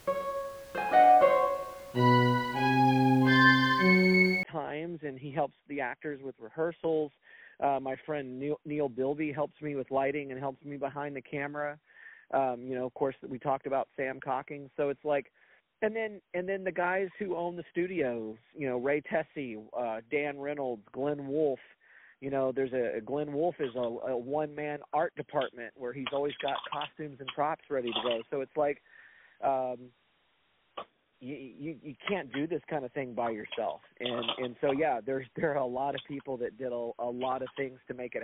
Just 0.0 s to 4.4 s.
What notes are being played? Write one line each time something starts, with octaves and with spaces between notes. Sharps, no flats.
C#5
C5 G#5
D4 B4 D#5 F#5
C5 C#5
B2 B5 F#6
C3 G#5
C6 G6 A6
F#3 C#7